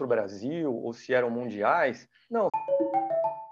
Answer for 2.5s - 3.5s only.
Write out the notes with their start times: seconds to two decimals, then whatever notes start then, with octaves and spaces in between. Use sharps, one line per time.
2.54 A5
2.68 C#5
2.80 E4
2.94 G5
3.10 E5
3.24 A5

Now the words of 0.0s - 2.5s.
o Brasil ou se eram mundiais. Não,